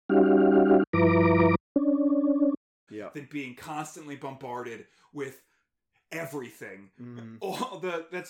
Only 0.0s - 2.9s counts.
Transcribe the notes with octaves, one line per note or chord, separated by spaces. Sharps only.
G3 C#4 D#4 F#4 G4 F5
G2 F3 E4 B4 A#5 D6
C#4 D4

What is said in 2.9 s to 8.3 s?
Yeah. than being constantly bombarded with everything. Mhm. All the that's